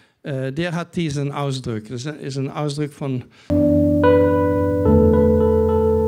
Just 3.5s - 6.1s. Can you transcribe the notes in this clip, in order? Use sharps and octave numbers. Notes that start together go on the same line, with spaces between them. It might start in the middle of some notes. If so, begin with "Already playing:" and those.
Already playing: F#2 E3 B3 D4 D5
B4
E2 D3 A3 A4
B4
A4
A4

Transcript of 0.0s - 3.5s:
der hat diesen Ausdruck. Das ist ein Ausdruck von